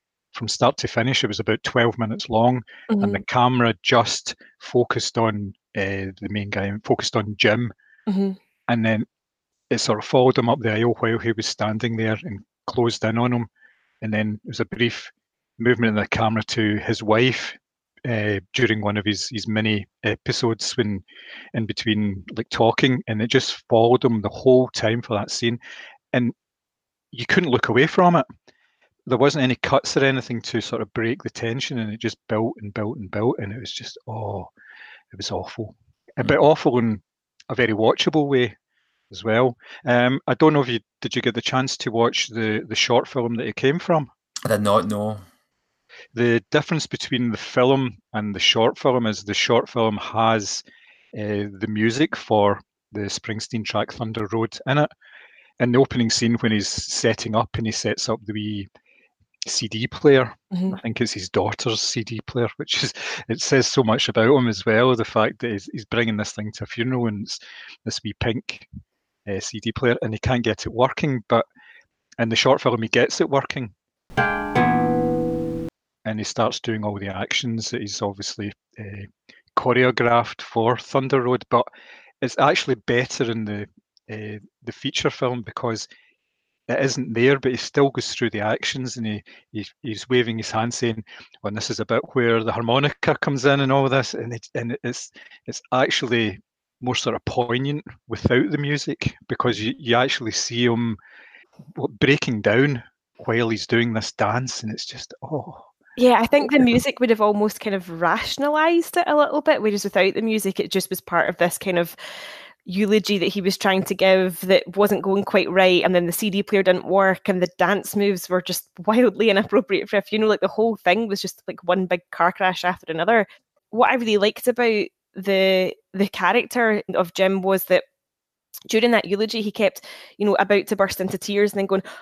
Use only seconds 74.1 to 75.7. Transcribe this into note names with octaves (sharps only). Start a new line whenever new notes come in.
G#3 D4 F5 G5
A#2 E3 B3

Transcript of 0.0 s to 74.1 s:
from start to finish. It was about twelve minutes long, and the camera just focused on uh, the main guy, and focused on Jim, Mhm. and then it sort of followed him up the aisle while he was standing there and closed in on him. And then there was a brief movement of the camera to his wife uh, during one of his, his mini episodes when in between like talking and it just followed him the whole time for that scene. And you couldn't look away from it. There wasn't any cuts or anything to sort of break the tension and it just built and built and built and it was just oh it was awful. A bit awful in a very watchable way as well. Um, I don't know if you did you get the chance to watch the the short film that it came from. I did not know. The difference between the film and the short film is the short film has uh, the music for the Springsteen track Thunder Road in it. In the opening scene, when he's setting up and he sets up the wee CD player, Mhm. I think it's his daughter's CD player, which is it says so much about him as well. The fact that he's, he's bringing this thing to a funeral and it's this wee pink uh, CD player, and he can't get it working. But in the short film, he gets it working,